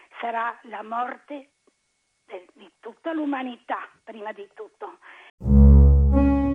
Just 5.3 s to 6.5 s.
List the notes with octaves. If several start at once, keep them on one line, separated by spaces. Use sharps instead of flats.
C#2
C#4